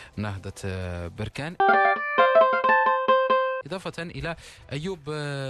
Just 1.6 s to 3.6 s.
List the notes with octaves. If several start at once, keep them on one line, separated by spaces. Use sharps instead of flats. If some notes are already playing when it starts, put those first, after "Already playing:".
Already playing: G4
F5
D5
F5
D5
C5 F5
E5
C5
F5
C5 A5
C5
C5
C5